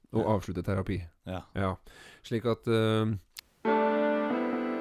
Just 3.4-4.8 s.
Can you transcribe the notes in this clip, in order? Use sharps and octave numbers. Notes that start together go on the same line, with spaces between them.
C3 G3 A3 D4
D3 G3 B3 C4 E4
B3